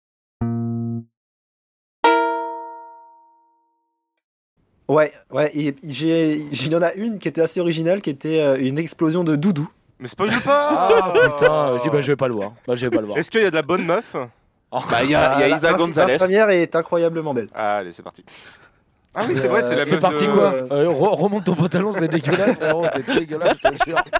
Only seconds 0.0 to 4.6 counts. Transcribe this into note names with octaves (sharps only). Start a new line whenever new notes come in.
A#2
E4 A#4